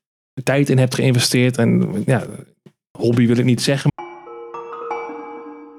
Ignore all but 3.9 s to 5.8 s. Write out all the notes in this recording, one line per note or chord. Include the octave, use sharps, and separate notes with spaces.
F4 G#5 C6
A#4
A#4 A#5 D6
C6 D#6
A#4
G#5 C6
D4
D4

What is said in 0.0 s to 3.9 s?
tijd in hebt geïnvesteerd. En ja, hobby wil ik niet zeggen.